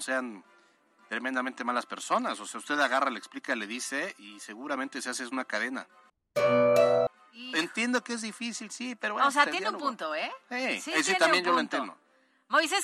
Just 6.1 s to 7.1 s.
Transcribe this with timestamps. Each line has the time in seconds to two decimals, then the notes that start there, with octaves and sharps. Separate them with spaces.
6.36 B2 F#3 B3 D5
6.76 E5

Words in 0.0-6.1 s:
sean tremendamente malas personas. O sea, usted agarra, le explica, le dice y seguramente se hace una cadena.